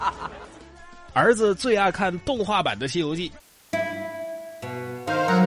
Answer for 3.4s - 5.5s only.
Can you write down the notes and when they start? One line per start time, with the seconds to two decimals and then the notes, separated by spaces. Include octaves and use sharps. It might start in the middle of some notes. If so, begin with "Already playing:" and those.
3.73 E4
4.62 B2
5.08 D#3 C5 F5
5.28 F#3 A#4 F#5 A#5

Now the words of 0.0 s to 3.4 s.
儿子最爱看动画版的《西游记》。